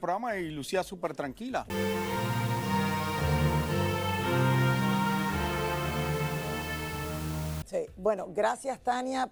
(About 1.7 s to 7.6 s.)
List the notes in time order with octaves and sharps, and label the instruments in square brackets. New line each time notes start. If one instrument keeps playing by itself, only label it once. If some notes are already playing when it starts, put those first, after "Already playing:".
Already playing: [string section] G2 F3 A4
C2 A#2 F3 A#4
G2 D#3 A#4
D#2 D3 F3
G2 F3 A4
C2 C3 F3 A#4
G2 D#3
D2 D3 F3 A4
D#2 D3 F3
D#2 D#3 A4
D#2 D#3